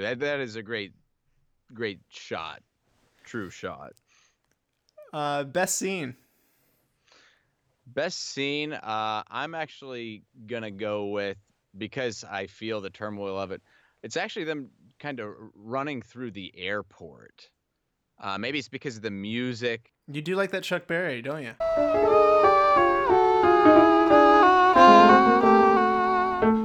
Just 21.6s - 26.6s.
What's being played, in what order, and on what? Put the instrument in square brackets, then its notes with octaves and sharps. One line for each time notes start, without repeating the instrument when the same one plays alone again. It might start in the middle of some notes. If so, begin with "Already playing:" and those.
Already playing: [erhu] E5
[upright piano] D4
G#4
A4
[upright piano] G#4 [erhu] D#5
[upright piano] G4 [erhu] D5
[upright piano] F4 [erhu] C#5
[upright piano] F#4 [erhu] A4
[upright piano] F4 [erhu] G#4
[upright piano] D#4
E4
[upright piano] D4 [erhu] G#4
[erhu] F#4
[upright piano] C4 [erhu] F4
[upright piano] G#3
A3
[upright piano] C4 [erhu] F#4
[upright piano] A#3
[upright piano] A3 [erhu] G4
[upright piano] A3
[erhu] F#4
[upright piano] A3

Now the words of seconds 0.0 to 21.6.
That that is a great great shot. True shot. Uh, best scene. Best scene, uh, I'm actually gonna go with because I feel the turmoil of it. It's actually them kind of running through the airport. Uh, maybe it's because of the music You do like that Chuck Berry, don't you?